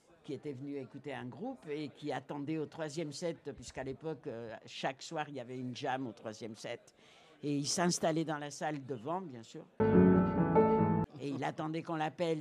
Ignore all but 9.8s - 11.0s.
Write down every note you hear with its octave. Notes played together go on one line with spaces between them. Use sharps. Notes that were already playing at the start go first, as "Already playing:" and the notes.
Already playing: G#1 A3 A4
F#2 C#3 F#3
E2
C#3 E3
A1 A3 A4
G#2 E3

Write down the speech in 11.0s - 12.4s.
et il attendait qu'on l'appelle.